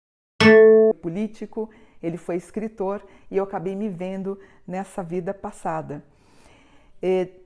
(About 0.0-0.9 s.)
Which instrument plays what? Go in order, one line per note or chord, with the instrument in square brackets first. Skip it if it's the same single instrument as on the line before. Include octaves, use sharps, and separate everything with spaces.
[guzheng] A3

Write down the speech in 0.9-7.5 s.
político, ele foi escritor e eu acabei me vendo nessa vida passada. E